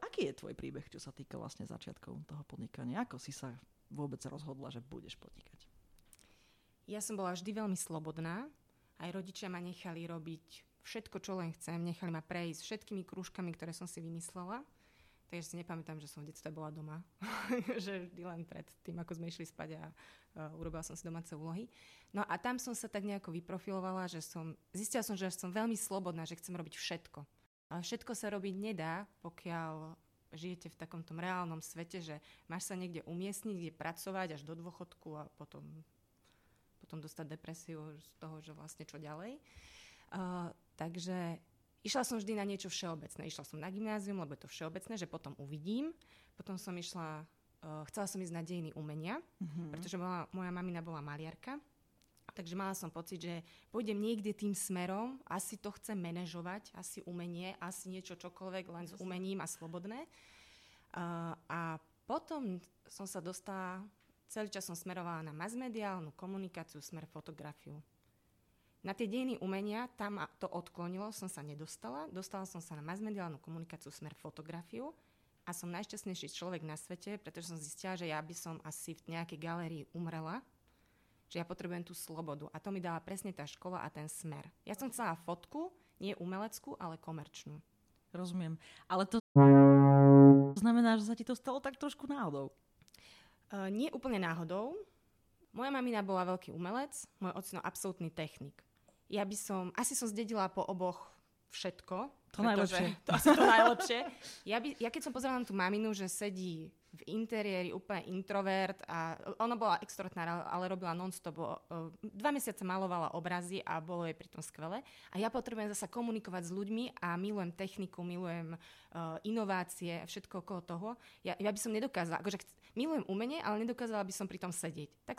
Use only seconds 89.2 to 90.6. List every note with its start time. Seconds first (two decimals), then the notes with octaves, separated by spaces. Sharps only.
89.35 C#3